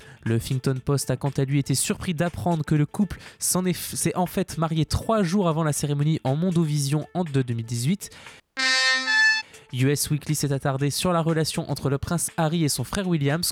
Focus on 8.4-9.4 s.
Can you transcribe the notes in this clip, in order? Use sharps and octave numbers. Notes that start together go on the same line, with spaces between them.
C4
A5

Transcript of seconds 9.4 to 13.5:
US Weekly s'est attardé sur la relation entre le prince Harry et son frère Williams,